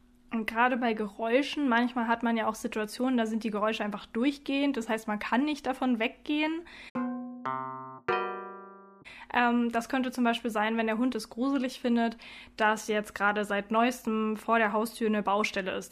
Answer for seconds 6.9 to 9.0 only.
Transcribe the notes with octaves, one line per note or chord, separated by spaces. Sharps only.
B3 C5
C3
G3 F#4 A#4 B4 D#5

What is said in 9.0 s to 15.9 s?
Ähm, das könnte zum Beispiel sein, wenn der Hund es gruselig findet, dass jetzt gerade seit neuestem vor der Haustür eine Baustelle ist.